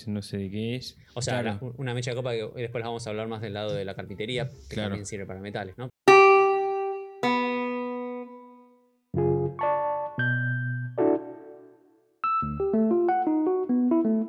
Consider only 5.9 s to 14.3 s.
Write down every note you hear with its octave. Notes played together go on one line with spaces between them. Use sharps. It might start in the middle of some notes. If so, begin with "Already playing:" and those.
G4
B3
F#2 C#3 F4 G#4
D5 A5 C#6
B2 G6
D4 E4 F#4 A4 D5
E6
D2
G4
A3
F4
F#5
D#4
F#4
B3
E4
A3